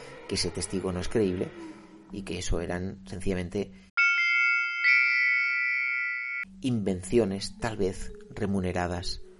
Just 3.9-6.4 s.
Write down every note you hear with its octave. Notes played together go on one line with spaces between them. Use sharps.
F6 C#7 E7
C7
B6 C#7 D7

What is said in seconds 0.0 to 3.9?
que ese testigo no es creíble y que eso eran sencillamente